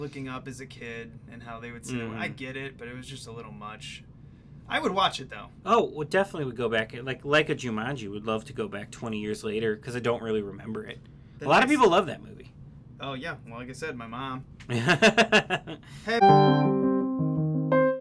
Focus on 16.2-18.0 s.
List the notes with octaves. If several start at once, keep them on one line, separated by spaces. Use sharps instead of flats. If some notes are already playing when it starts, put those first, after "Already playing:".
Already playing: G3 G5
D3
C4
G3
C4
C4
D#3
D#3
C4
C4 C5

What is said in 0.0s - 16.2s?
looking up as a kid and how they would sit. Mhm. I get it, but it was just a little much. I would watch it though. Oh, well, definitely would go back. Like like a Jumanji, would love to go back 20 years later because I don't really remember it. The a lot of people love that movie. Oh yeah, well, like I said, my mom. hey,